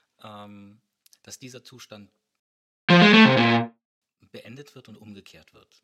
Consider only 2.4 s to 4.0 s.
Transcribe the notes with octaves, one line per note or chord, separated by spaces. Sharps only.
F3
G#3
A3
C3
A#2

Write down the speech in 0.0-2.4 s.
ähm, dass dieser Zustand